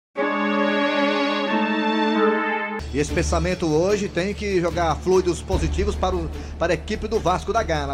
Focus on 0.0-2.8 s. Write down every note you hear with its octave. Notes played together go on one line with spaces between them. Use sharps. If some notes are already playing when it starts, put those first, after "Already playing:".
G#3 D4 C#5
A3 D#4 A5
G#3 A4